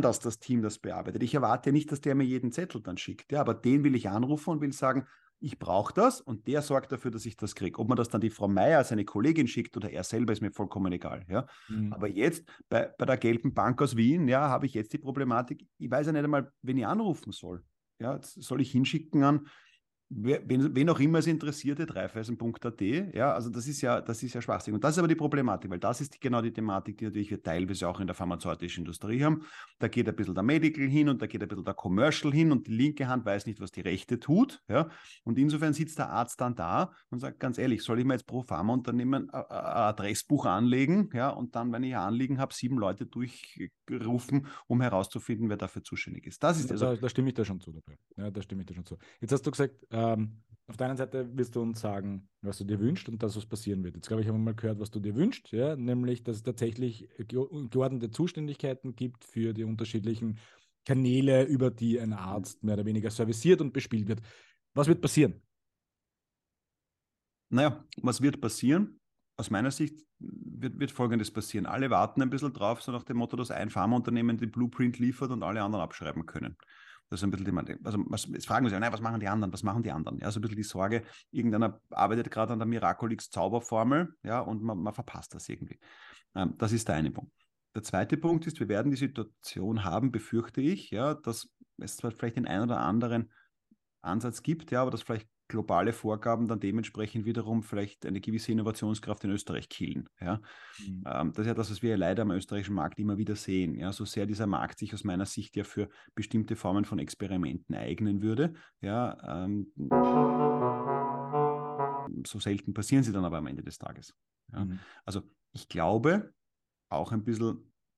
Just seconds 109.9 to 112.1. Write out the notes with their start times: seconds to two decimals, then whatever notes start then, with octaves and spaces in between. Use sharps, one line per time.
109.91 C#3 B3 F#4 C#5
110.15 D3
110.39 D3
110.61 B2
110.85 C#3
111.31 D3
111.78 C#3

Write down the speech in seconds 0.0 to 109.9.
dass das Team das bearbeitet. Ich erwarte nicht, dass der mir jeden Zettel dann schickt, ja, aber den will ich anrufen und will sagen, ich brauche das und der sorgt dafür, dass ich das kriege. Ob man das dann die Frau Meier, seine Kollegin schickt oder er selber, ist mir vollkommen egal. Ja? Mhm. Aber jetzt bei, bei der Gelben Bank aus Wien, ja, habe ich jetzt die Problematik, ich weiß ja nicht einmal, wen ich anrufen soll. Ja, soll ich hinschicken an wen, wen auch immer es interessierte, dreifeisen.at, ja, also das ist ja, das ist ja schwachsinnig. Und das ist aber die Problematik, weil das ist die, genau die Thematik, die natürlich wir teilweise auch in der pharmazeutischen Industrie haben. Da geht ein bisschen der Medical hin und da geht ein bisschen der Commercial hin und die linke Hand weiß nicht, was die rechte tut, ja. Und insofern sitzt der Arzt dann da und sagt, ganz ehrlich, soll ich mir jetzt pro Pharmaunternehmen ein Adressbuch anlegen, ja, und dann, wenn ich ein Anliegen habe, sieben Leute durchrufen, um herauszufinden, wer dafür zuständig ist. Das ist also, da, da stimme ich da schon zu dabei. Ja, da stimme ich da schon zu. Jetzt hast du gesagt, ähm, auf der einen Seite wirst du uns sagen, was du dir wünschst und das, was passieren wird. Jetzt glaube ich, haben wir mal gehört, was du dir wünschst, ja? nämlich, dass es tatsächlich geordnete Zuständigkeiten gibt für die unterschiedlichen Kanäle, über die ein Arzt mehr oder weniger serviciert und bespielt wird. Was wird passieren? Naja, was wird passieren? Aus meiner Sicht wird, wird Folgendes passieren. Alle warten ein bisschen drauf, so nach dem Motto, dass ein Pharmaunternehmen den Blueprint liefert und alle anderen abschreiben können. Das ist ein bisschen die, also was, jetzt fragen wir nein, was machen die anderen? Was machen die anderen? Ja, so ein bisschen die Sorge, irgendeiner arbeitet gerade an der Miraculix Zauberformel, ja, und man, man verpasst das irgendwie. Ähm, das ist der eine Punkt. Der zweite Punkt ist, wir werden die Situation haben, befürchte ich, ja, dass es zwar vielleicht den einen oder anderen Ansatz gibt, ja, aber dass vielleicht globale Vorgaben dann dementsprechend wiederum vielleicht eine gewisse Innovationskraft in Österreich killen. Ja? Mhm. Ähm, das ist ja das, was wir leider am österreichischen Markt immer wieder sehen. Ja? So sehr dieser Markt sich aus meiner Sicht ja für bestimmte Formen von Experimenten eignen würde, ja, ähm,